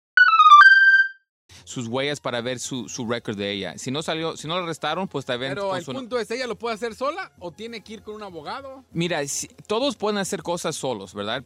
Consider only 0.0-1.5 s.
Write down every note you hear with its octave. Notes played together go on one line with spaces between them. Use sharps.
F#6
E6
D#6
D6
G6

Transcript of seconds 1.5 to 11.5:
sus huellas para ver su, su récord de ella. Si no salió, si no la arrestaron, pues también Pero el su- punto es, ¿ella lo puede hacer sola o tiene que ir con un abogado? Mira, si- todos pueden hacer cosas solos, ¿verdad?